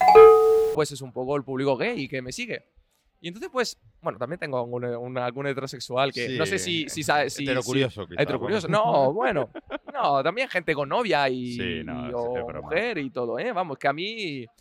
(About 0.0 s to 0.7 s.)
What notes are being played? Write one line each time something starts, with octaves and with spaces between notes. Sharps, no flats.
F#5
G#5
A4